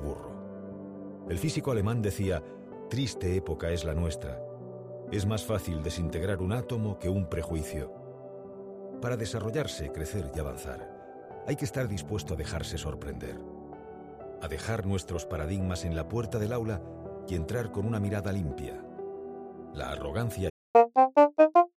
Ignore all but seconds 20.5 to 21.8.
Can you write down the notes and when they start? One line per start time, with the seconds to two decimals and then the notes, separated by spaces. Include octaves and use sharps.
20.75 A#3
20.97 C4
21.17 D4
21.39 D#4
21.55 F4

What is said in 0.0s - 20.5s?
burro. El físico alemán decía, triste época es la nuestra. Es más fácil desintegrar un átomo que un prejuicio. Para desarrollarse, crecer y avanzar, hay que estar dispuesto a dejarse sorprender a dejar nuestros paradigmas en la puerta del aula y entrar con una mirada limpia. La arrogancia